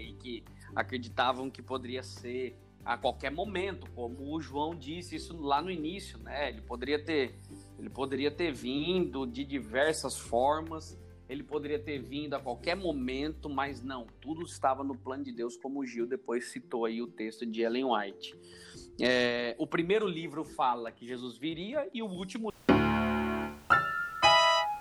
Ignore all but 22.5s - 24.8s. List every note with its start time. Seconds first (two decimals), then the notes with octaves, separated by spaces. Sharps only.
22.69 D2 A2
23.70 E6 F6 A6
24.23 D#5 E5 G#5 B5 D#7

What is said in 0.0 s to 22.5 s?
e que acreditavam que poderia ser a qualquer momento, como o João disse isso lá no início, né? Ele poderia ter, ele poderia ter vindo de diversas formas, ele poderia ter vindo a qualquer momento, mas não, tudo estava no plano de Deus, como o Gil depois citou aí o texto de Ellen White. É, o primeiro livro fala que Jesus viria e o último